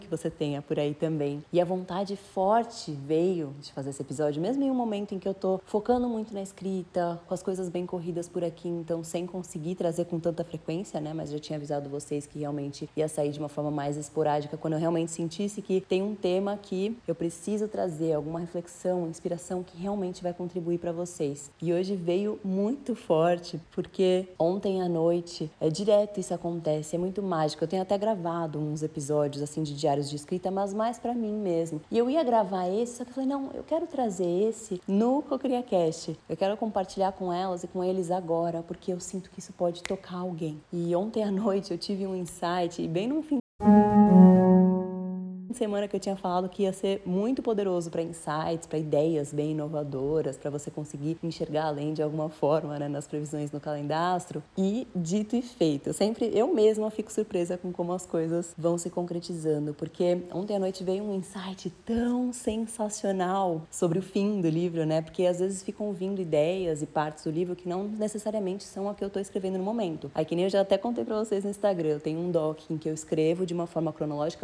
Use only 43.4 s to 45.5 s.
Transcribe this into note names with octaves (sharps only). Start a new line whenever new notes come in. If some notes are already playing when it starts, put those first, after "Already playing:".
G#3
F#3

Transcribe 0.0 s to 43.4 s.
que você tenha por aí também. E a vontade forte veio de fazer esse episódio, mesmo em um momento em que eu tô focando muito na escrita, com as coisas bem corridas por aqui, então sem conseguir trazer com tanta frequência, né? Mas já tinha avisado vocês que realmente ia sair de uma forma mais esporádica quando eu realmente sentisse que tem um tema que eu preciso trazer, alguma reflexão, inspiração que realmente vai contribuir para vocês. E hoje veio muito forte, porque ontem à noite é direto isso acontece, é muito mágico. Eu tenho até gravado uns episódios assim de diários de escrita, mas mais para mim mesmo. E eu ia gravar esse, só que eu falei, não, eu quero trazer esse no CocriaCast. Eu quero compartilhar com elas e com eles agora, porque eu sinto que isso pode tocar alguém. E ontem à noite eu tive um insight, e bem no fim